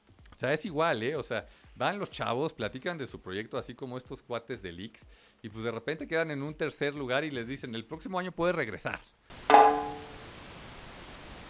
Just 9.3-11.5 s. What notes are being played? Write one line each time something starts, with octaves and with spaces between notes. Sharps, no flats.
D3 G#5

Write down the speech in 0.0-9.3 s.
o sea, es igual, ¿eh? O sea, van los chavos, platican de su proyecto, así como estos cuates de Leaks, y pues de repente quedan en un tercer lugar y les dicen, el próximo año puedes regresar.